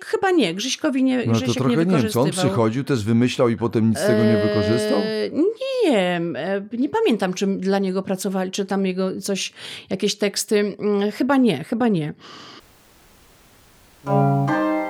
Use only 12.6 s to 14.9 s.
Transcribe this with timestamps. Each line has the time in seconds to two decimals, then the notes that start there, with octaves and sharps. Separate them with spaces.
14.07 C#3 G3
14.48 D#4 G4 C5 A5